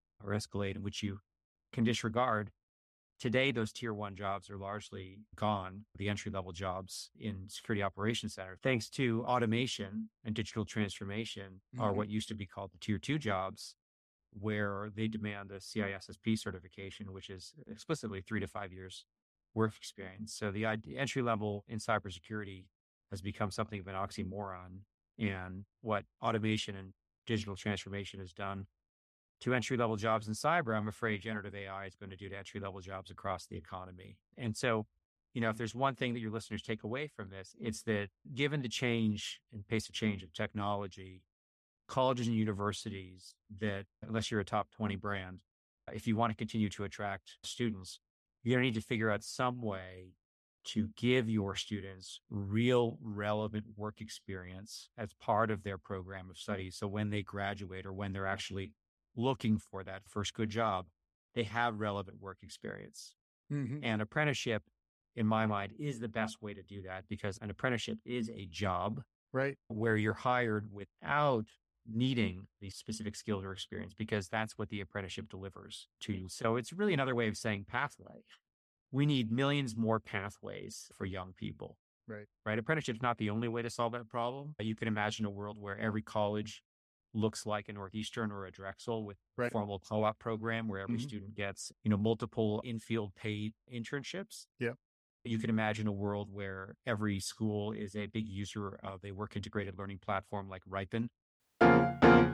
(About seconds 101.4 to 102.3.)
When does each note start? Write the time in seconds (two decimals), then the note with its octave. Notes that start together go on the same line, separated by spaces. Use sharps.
101.61 E2 C#3 F3 A#3 F4 F5
102.02 E2 C#3 F3 A#3 F4